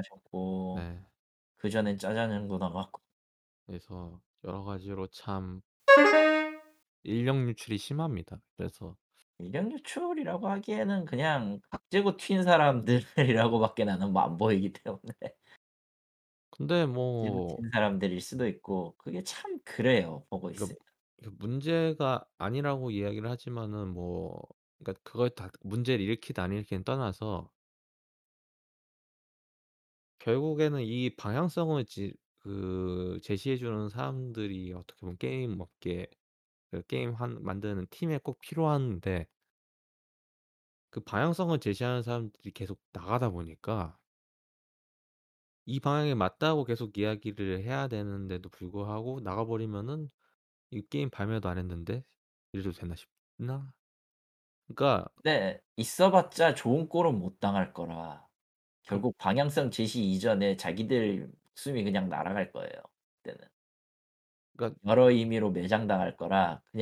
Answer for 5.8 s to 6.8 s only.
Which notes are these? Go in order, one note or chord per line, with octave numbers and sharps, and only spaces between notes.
C#5
D4
G#4
D#4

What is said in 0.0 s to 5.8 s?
나가셨고 네. 그전엔 짜장형도 나갔고 그래서 여러 가지로 참